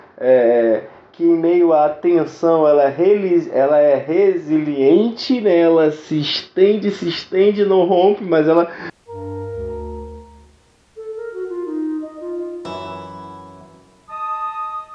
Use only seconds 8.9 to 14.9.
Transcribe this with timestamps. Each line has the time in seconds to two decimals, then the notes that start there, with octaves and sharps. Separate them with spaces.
9.08 G2 A#4
9.50 D2
10.97 A4
11.17 A#4
11.34 F#4
11.49 F4
11.66 D#4
12.02 D#5
12.20 F4
12.65 F#2 E3 E4
14.09 D#5 A5 D#6